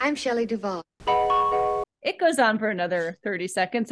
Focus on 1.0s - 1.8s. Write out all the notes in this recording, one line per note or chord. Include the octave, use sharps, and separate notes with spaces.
G#4 B4 D#5 F#5 B5
C#6
G#4 B4 D#5 F#5